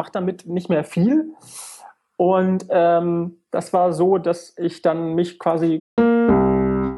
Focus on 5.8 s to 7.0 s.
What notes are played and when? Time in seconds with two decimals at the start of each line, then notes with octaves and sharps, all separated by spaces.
5.98 A#3
6.29 C2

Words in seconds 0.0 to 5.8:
mache damit nicht mehr viel. Und ähm, das war so, dass ich dann mich quasi